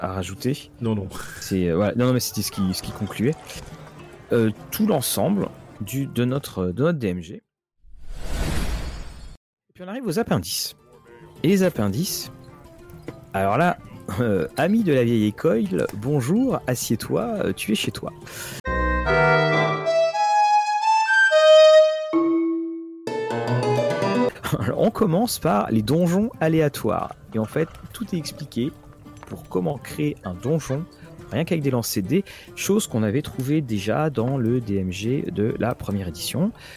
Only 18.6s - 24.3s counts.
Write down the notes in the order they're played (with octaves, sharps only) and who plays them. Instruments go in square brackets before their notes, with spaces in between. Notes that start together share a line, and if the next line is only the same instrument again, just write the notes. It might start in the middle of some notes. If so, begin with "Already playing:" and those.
[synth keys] B1 A#6 [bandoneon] C5
[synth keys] D#3 G4 [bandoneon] B3 A#4 [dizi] E5
[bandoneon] A2 D3 D6
[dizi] E5
G#5
A5
G6
D#5
[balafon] E4
[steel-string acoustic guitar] A4
A#2
B2
G#4
D5
E3
G3
B3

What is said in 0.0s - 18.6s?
à rajouter. Non, non. C'est euh, voilà. non, non, mais c'était ce qui, ce qui concluait Euh, tout l'ensemble du de notre de notre DMG. Et puis on arrive aux appendices. Et les appendices. Alors là, euh, ami de la vieille école, bonjour, assieds-toi, euh, tu es chez toi.